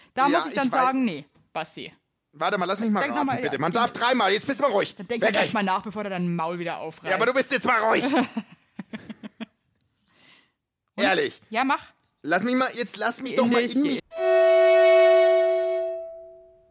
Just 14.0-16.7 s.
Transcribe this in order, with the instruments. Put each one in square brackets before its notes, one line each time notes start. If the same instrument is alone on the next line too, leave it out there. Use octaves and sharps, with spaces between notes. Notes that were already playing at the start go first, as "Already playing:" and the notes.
[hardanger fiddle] F#4 E5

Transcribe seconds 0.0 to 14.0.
Da Ja, muss ich dann ich sagen, nee, Basti. Warte mal, lass mich mal Denk noch raten, mal, bitte. ja, Man denk- darf dreimal. Jetzt bist du mal ruhig. Dann denk echt mal nach, bevor du dein Maul wieder aufreißt. Ja, aber du bist jetzt mal ruhig. Ehrlich. Ja, mach. Lass mich mal, jetzt lass mich Geh doch mal dich, in mich.